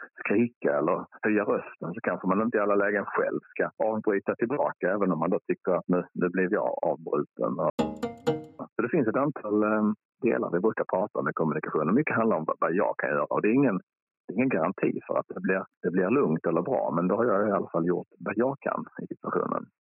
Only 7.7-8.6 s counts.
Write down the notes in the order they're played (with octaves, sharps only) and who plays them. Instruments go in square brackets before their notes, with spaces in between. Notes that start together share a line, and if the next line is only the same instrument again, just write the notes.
[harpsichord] D#2 G#3
A#3
D#3 A#3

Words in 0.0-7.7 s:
skrika eller höja rösten så kanske man inte i alla lägen själv ska avbryta tillbaka även om man då tycker att nu, nu blev jag avbruten.